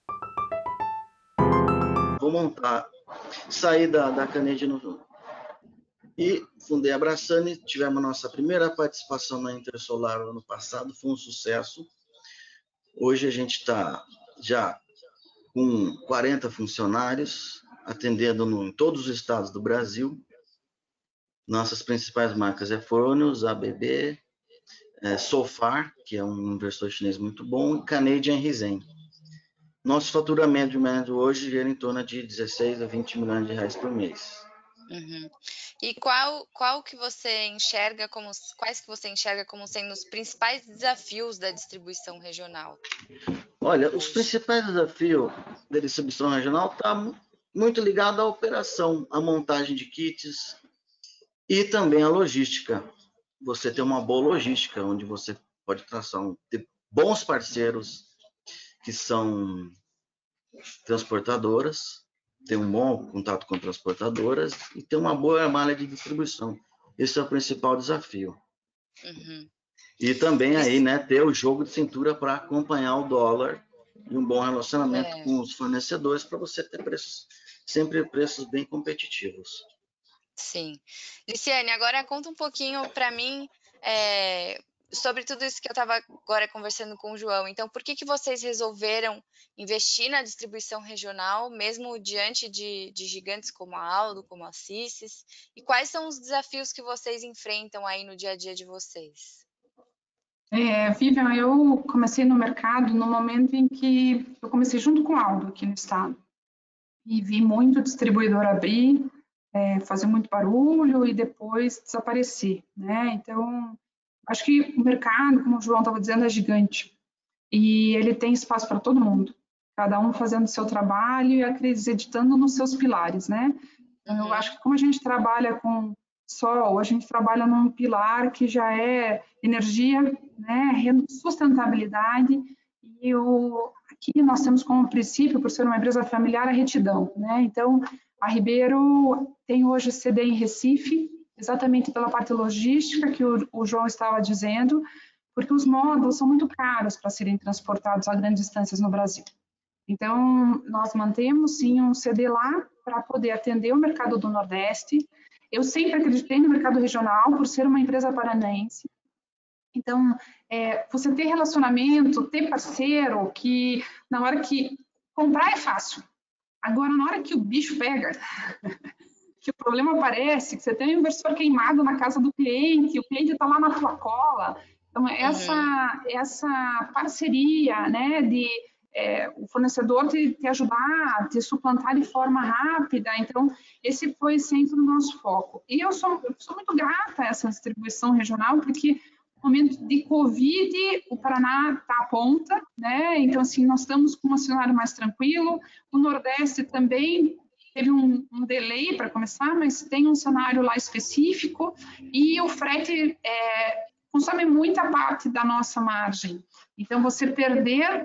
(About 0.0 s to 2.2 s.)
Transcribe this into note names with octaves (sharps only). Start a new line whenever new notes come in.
D6
E6
D6
E5
B5
A5
E2 C3 F3 G#3 B5
C6
E6
E6
D6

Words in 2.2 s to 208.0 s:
vou montar. Saí da, da Canede no, e fundei a Abraçane, tivemos nossa primeira participação na Intersolar ano passado, foi um sucesso. Hoje a gente está já com 40 funcionários, atendendo no, em todos os estados do Brasil. Nossas principais marcas é Fornos, ABB, é, Sofar, que é um investidor chinês muito bom, e Canadian Risen. Nosso faturamento médio hoje gira em torno de 16 a 20 milhões de reais por mês. Uhum. E qual, qual que você enxerga como quais que você enxerga como sendo os principais desafios da distribuição regional? Olha, os principais desafios da distribuição regional está muito ligado à operação, à montagem de kits e também à logística. Você ter uma boa logística, onde você pode traçar um, ter bons parceiros que são transportadoras, ter um bom contato com transportadoras e ter uma boa malha de distribuição. Esse é o principal desafio. Uhum. E também aí, né, ter o jogo de cintura para acompanhar o dólar e um bom relacionamento é. com os fornecedores para você ter preços, sempre preços bem competitivos. Sim. Liciane, agora conta um pouquinho para mim é, sobre tudo isso que eu estava agora conversando com o João. Então, por que, que vocês resolveram investir na distribuição regional, mesmo diante de, de gigantes como a Aldo, como a Cissis? E quais são os desafios que vocês enfrentam aí no dia a dia de vocês? É, Vivian, eu comecei no mercado no momento em que eu comecei junto com a Aldo aqui no estado. E vi muito distribuidor abrir, é, fazer muito barulho e depois desaparecer, né? Então, Acho que o mercado, como o João estava dizendo, é gigante. E ele tem espaço para todo mundo. Cada um fazendo o seu trabalho e acreditando nos seus pilares, né? Então, eu uhum. acho que como a gente trabalha com sol, a gente trabalha num pilar que já é energia, né, sustentabilidade, e o, aqui nós temos como princípio, por ser uma empresa familiar, a retidão, né? Então, a Ribeiro tem hoje CD em Recife, exatamente pela parte logística que o, o João estava dizendo, porque os módulos são muito caros para serem transportados a grandes distâncias no Brasil. Então, nós mantemos sim um CD lá para poder atender o mercado do Nordeste. Eu sempre acreditei no mercado regional por ser uma empresa paranaense. Então, é, você ter relacionamento, ter parceiro, que na hora que comprar é fácil. Agora, na hora que o bicho pega, que o problema aparece, que você tem um inversor queimado na casa do cliente, o cliente está lá na tua cola. Então, essa, uhum. essa parceria, né, de é, o fornecedor te, te ajudar, te suplantar de forma rápida. Então, esse foi sempre o nosso foco. E eu sou, eu sou muito grata a essa distribuição regional, porque no momento de Covid, o Paraná está à ponta, né? Então, assim, nós estamos com um cenário mais tranquilo. O Nordeste também teve um, um delay para começar, mas tem um cenário lá específico e o frete é, consome muita parte da nossa margem. Então, você perder